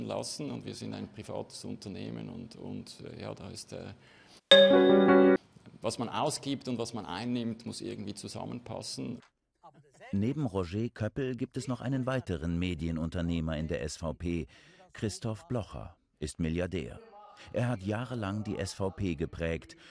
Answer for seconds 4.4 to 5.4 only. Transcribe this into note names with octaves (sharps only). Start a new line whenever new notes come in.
G3 C#5
C#4 F#4 B4
G3
C#4 F#4 B4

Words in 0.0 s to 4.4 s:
lassen und wir sind ein privates Unternehmen und, und ja, da ist, äh,